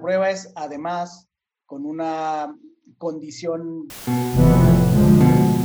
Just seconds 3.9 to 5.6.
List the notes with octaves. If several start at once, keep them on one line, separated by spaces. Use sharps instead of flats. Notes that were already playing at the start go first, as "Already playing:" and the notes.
B2
F1 F2 E3 B3
A2
D2 D3 F3 G#3
B2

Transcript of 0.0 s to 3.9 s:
prueba es, además, con una condición,